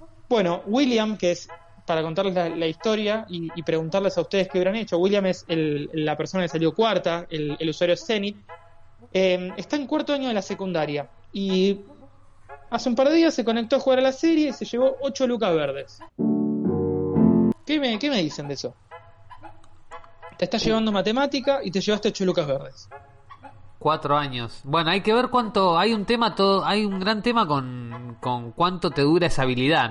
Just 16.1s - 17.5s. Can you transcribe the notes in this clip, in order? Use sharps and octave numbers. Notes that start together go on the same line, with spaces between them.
D3 F#3 A3 D4
F#2 D3 F#3 A#3
E2 C3 F3 A3 C4